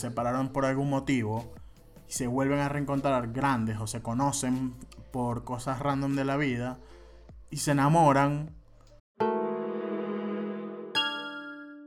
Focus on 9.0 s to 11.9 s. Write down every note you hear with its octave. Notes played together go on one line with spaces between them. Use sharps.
E3 G#3 A3 F#4 A#4
D4 F6 G#6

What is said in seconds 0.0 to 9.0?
separaron por algún motivo y se vuelven a reencontrar grandes o se conocen por cosas random de la vida y se enamoran